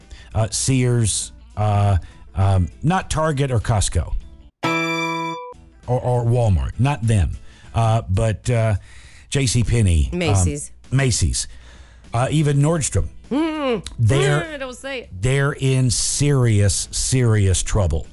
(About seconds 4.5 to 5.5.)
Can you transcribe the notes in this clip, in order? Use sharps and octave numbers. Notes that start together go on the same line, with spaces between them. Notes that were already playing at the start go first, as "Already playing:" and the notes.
E3 D6